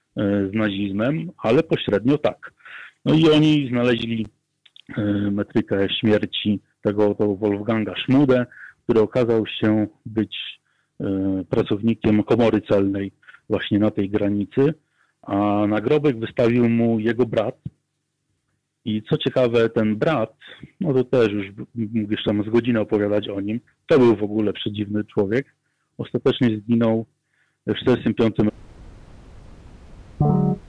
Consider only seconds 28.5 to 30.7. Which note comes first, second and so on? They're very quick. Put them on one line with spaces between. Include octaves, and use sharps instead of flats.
D3 A3 F#3 G#3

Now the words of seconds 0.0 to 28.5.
z nazizmem, ale pośrednio tak. No i oni znaleźli e, metrykę śmierci tego, tego Wolfganga Schmude, który okazał się być pracownikiem komory celnej właśnie na tej granicy, a nagrobek wystawił mu jego brat. I co ciekawe, ten brat, no to też już mógł jeszcze tam z godziny opowiadać o nim, to był w ogóle przedziwny człowiek. Ostatecznie zginął w 1945